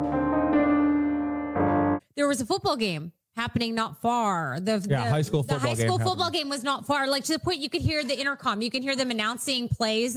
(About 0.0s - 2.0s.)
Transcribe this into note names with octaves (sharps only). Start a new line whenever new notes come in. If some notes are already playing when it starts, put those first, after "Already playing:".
Already playing: D#2 D3
C4
D#4
D4
G1 F2 D3